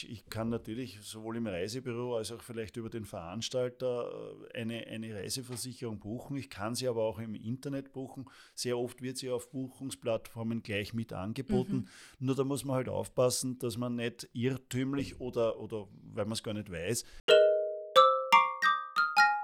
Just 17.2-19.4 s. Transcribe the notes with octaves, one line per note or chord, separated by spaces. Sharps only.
G#4 A#4 B4 D#5 E7
C5 D6 E6
A#5 C#6 D6 C7 D7
D6 D#6 G6 A#6
D#6 F6
G#5 F6 A#6